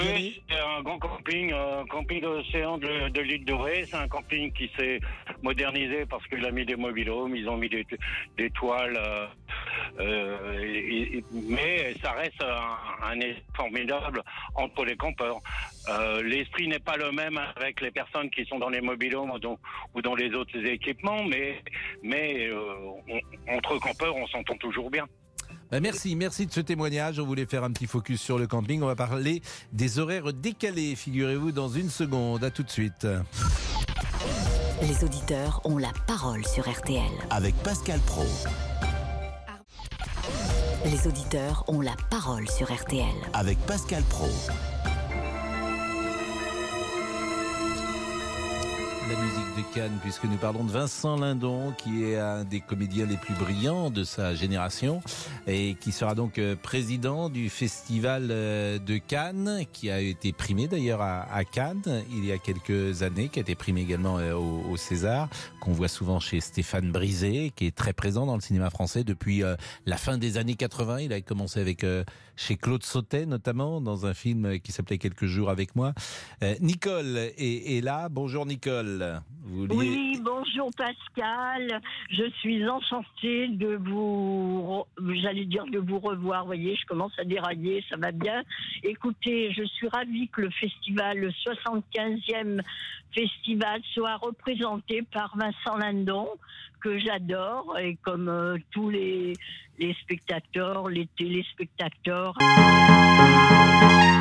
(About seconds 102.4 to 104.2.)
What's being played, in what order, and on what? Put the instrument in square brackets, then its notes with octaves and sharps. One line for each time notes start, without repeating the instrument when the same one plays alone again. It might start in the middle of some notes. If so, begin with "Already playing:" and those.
Already playing: [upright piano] C#3 [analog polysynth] G#5 C6
[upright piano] F2
F2
C#3
F2
F2
[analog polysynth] G#5
A#5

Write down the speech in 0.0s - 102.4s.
allez. Oui, c'est un grand camping, un camping d'océan de, de l'île de Ré. C'est un camping qui s'est modernisé parce qu'il a mis des mobilhomes, ils ont mis des, des toiles. euh, euh, et- et- mais ça reste un, un formidable entre les campeurs. Euh, L'esprit n'est pas le même avec les personnes qui sont dans les mobilhomes ou dans, ou dans les autres équipements, mais, mais euh, on- entre campeurs, on s'entend toujours bien. Bah, merci, merci de ce témoignage. On voulait faire un petit focus sur le camping. On va parler des horaires décalés, figurez-vous, dans une seconde. À tout de suite. Les auditeurs ont la parole sur RTL. Avec Pascal Pro. Les auditeurs ont la parole sur RTL. Avec Pascal Pro. La musique de Cannes, puisque nous parlons de Vincent Lindon, qui est un des comédiens les plus brillants de sa génération, et qui sera donc euh, président du Festival euh, de Cannes, qui a été primé d'ailleurs à, Cannes il y a quelques années, qui a été primé également euh, au, César, qu'on voit souvent chez Stéphane Brisé, qui est très présent dans le cinéma français depuis la fin des années 80. Il a commencé avec chez Claude Sautet notamment, dans un film qui s'appelait Quelques jours avec moi. Nicole est, est là. Bonjour Nicole. Vous vouliez- Oui, bonjour Pascal. Je suis enchantée de vous, j'allais dire de vous revoir. Vous voyez, je commence à dérailler, ça va bien. Écoutez, je suis ravie que le festival, le 75e festival, soit représenté par Vincent Lindon, que j'adore, et comme euh, tous les, les spectateurs, les téléspectateurs